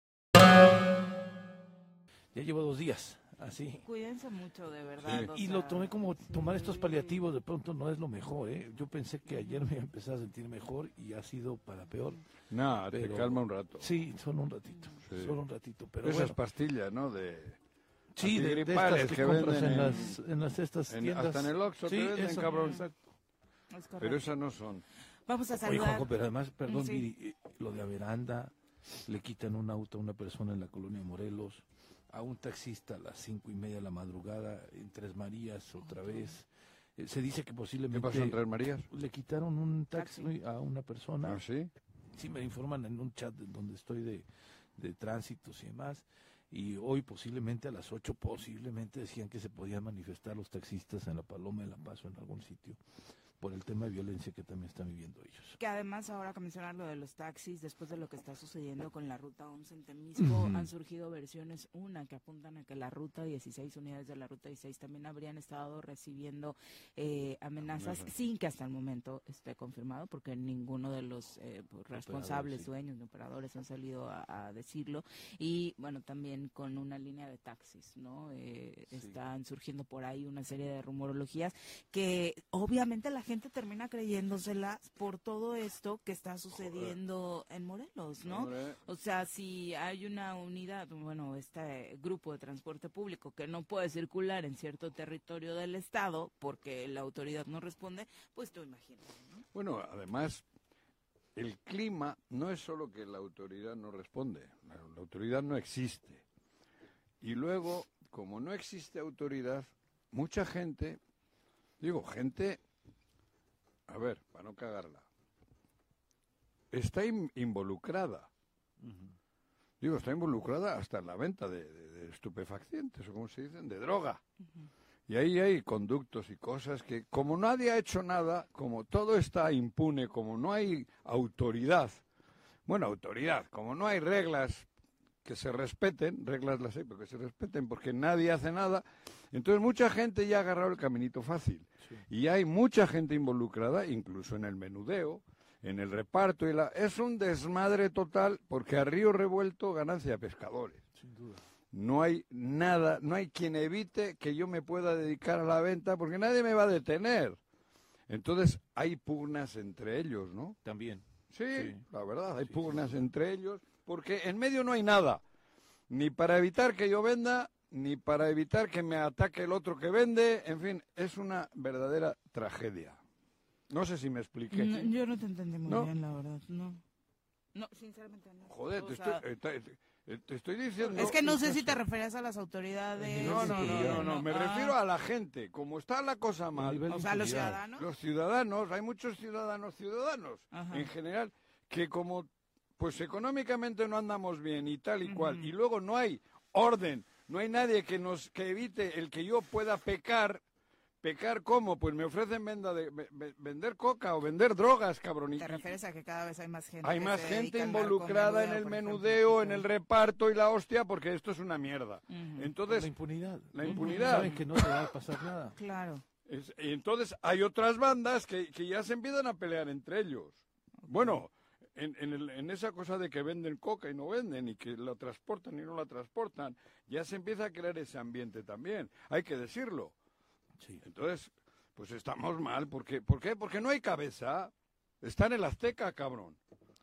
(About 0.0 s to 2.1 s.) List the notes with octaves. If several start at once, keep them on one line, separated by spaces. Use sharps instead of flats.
F3
F#3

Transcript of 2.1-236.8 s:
ya llevo dos días así. Cuídense mucho, de verdad. Sí. Y sea, lo tomé como tomar estos paliativos, de pronto no es lo mejor, ¿eh? Yo pensé que ayer me empecé a sentir mejor y ha sido para peor. Nada, te calma un rato. Sí, solo un ratito, Sí. solo un ratito, pero Esas bueno. pastillas, ¿no? De... Sí, de, de antigripales estas que, que compras venden en, en- las, en las estas en- tiendas. hasta en el Oxxo te venden, eso, cabrón. exacto. Es correcto. Pero esas no son. Vamos a Oye, saludar. Juanjo, pero además, perdón, Sí. Viri, eh, lo de la veranda, le quitan un auto a una persona en la colonia Morelos, a un taxista a las cinco y media de la madrugada en Tres Marías otra vez. Eh, Se dice que ¿Qué posiblemente pasó en Tres Marías? le quitaron un taxi, a una persona. ¿Ah, sí? Sí, me informan en un chat donde estoy de, de tránsitos y demás. Y hoy posiblemente a las 8 posiblemente decían que se podían manifestar los taxistas en la Paloma de la Paz o en algún sitio por el tema de violencia que también están viviendo ellos. Que además ahora que mencionar lo de los taxis, después de lo que está sucediendo con la ruta 11 en Temisco, han surgido versiones, una que apuntan a que la ruta 16, unidades de la ruta 16 también habrían estado recibiendo eh, amenazas sin que hasta el momento esté confirmado, porque ninguno de los eh, pues, responsables, sí. dueños ni operadores han salido a, a decirlo. Y bueno, también con una línea de taxis, ¿no? Eh, Están surgiendo por ahí una serie de rumorologías que obviamente la gente termina creyéndoselas por todo esto que está sucediendo en Morelos, ¿no? O sea, si hay una unidad, bueno, este grupo de transporte público que no puede circular en cierto territorio del estado porque la autoridad no responde, pues tú imaginas, ¿no? Bueno, además, el clima no es solo que la autoridad no responde, la, la autoridad no existe. Y luego, como no existe autoridad, mucha gente, digo, gente, a ver, para no cagarla, está in- involucrada. Digo, está involucrada hasta en la venta de, de- de estupefacientes, o como se dicen, de droga. Y ahí hay conductos y cosas que, como nadie ha hecho nada, como todo está impune, como no hay autoridad, bueno, autoridad, como no hay reglas que se respeten, reglas las hay, pero que se respeten, porque nadie hace nada, entonces mucha gente ya ha agarrado el caminito fácil. Y hay mucha gente involucrada, incluso en el menudeo, en el reparto, y la... es un desmadre total, porque a río revuelto ganancia pescadores. Sin duda. No hay nada, no hay quien evite que yo me pueda dedicar a la venta porque nadie me va a detener. Entonces hay pugnas entre ellos, ¿no? También. Sí, Sí. la verdad, hay pugnas entre ellos porque en medio no hay nada, ni para evitar que yo venda, ni para evitar que me ataque el otro que vende, en fin, es una verdadera tragedia. No sé si me expliqué. No, yo no te entendí muy ¿No? bien, la verdad, no. No, sinceramente no. Joder, O te sea, estoy, eh, te- te- estoy diciendo... es que no sé si te referías a las autoridades. No, no, no, no, no, me ah, refiero a la gente. Como está la cosa mal, O sea, los ciudadanos. los ciudadanos, hay muchos ciudadanos ciudadanos Ajá. en general que como pues económicamente no andamos bien y tal y cual y luego no hay orden, no hay nadie que nos que evite el que yo pueda pecar. ¿Pecar cómo? Pues me ofrecen venda de, ve- ve- vender coca o vender drogas, cabrón. y- Te refieres a que cada vez hay más gente. hay más gente involucrada en el menudeo, en el reparto y la hostia, porque esto es una mierda. la Entonces, impunidad. la impunidad. Saben que no te va a pasar nada. Claro. Es- y entonces hay otras bandas que, que ya se empiezan a pelear entre ellos. Bueno, en, en, el- en esa cosa de que venden coca y no venden y que la transportan y no la transportan, ya se empieza a crear ese ambiente también. Hay que decirlo. Sí. Entonces, pues estamos mal. porque ¿Por qué? Porque no hay cabeza. Está en el Azteca, cabrón.